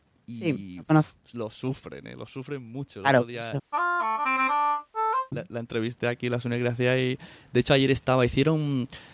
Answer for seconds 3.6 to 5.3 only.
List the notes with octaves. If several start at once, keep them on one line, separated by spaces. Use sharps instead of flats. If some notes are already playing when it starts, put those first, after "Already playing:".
D4
F4
A3
D4
C4
C4
D4
A4
C5